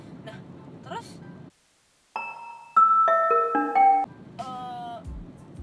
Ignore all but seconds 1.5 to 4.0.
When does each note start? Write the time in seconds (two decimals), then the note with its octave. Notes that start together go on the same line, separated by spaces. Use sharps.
2.16 A#5
2.76 E6
3.08 E5
3.31 A#4
3.55 D4
3.75 G5